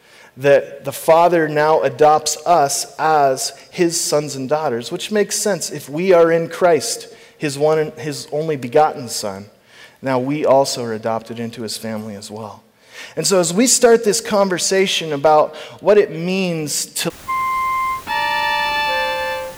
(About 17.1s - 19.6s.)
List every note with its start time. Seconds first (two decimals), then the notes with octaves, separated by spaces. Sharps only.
17.29 C6
18.08 D5 A5 A#5
18.87 C5